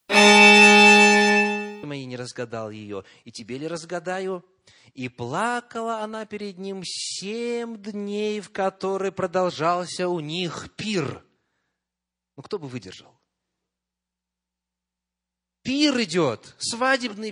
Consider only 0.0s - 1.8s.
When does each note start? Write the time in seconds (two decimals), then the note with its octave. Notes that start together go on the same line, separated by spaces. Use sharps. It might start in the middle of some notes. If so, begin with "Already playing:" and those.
0.11 G#3 A5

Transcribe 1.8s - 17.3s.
моей не разгадал ее, и тебе ли разгадаю?» И плакала она перед ним семь дней, в которые продолжался у них пир. Ну, кто бы выдержал? Пир идет, свадебный